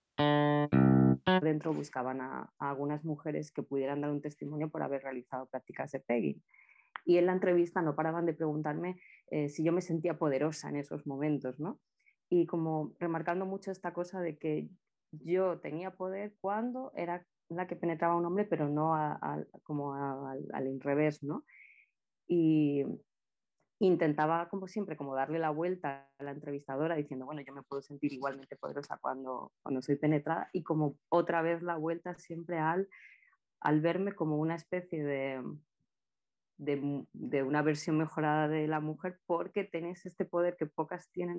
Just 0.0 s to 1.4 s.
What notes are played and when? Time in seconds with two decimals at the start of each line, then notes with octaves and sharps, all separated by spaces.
0.19 D3
0.73 C2
1.27 F#3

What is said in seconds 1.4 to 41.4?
Dentro buscaban a, algunas mujeres que pudieran dar un testimonio por haber realizado prácticas de pegging. Y en la entrevista no paraban de preguntarme eh, si yo me sentía poderosa en esos momentos, ¿no? Y como remarcando mucho esta cosa de que yo tenía poder cuando era la que penetraba a un hombre, pero no como al, al revés, ¿no? Y, intentaba, como siempre, como darle la vuelta a la entrevistadora diciendo, bueno, yo me puedo sentir igualmente poderosa cuando, cuando soy penetrada y como otra vez la vuelta siempre al, al verme como una especie de, de, una versión mejorada de la mujer porque tenés este poder que pocas tienen